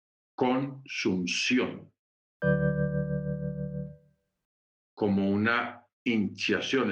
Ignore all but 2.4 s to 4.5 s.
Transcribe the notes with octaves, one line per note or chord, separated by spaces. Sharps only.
D2 D3 F#3 B4 D5 G6